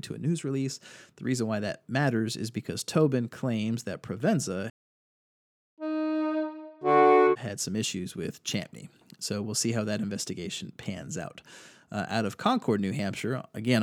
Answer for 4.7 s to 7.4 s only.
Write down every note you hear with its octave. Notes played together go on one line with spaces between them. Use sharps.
D#4
D3 F#4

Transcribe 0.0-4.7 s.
to a news release. The reason why that matters is because Tobin claims that Provenza